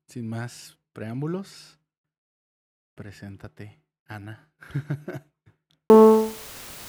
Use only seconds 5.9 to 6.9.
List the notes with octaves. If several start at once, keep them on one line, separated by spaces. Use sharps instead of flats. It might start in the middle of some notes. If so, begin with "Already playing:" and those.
Already playing: A3